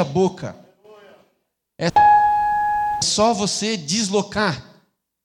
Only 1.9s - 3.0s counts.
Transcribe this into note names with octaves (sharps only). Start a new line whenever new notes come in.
G#5